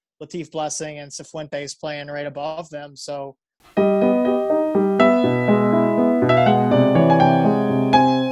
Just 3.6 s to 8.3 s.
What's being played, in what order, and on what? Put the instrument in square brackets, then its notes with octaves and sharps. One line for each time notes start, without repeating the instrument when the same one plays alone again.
[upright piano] G3 [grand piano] D#5
[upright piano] B3 [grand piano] D#5
[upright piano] G4 [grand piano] D#5
[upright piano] D#4
G3
[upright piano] B3 [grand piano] E5
[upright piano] B2
G#3
E4
B3
B2
[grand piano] E5
F5
[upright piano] G#3 [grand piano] F#5
[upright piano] C3 [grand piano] D5
[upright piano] E3 [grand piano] C#5
[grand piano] G#5
[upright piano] C3 [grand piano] G5
[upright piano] G#3
C3
[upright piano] C4 [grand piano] G#5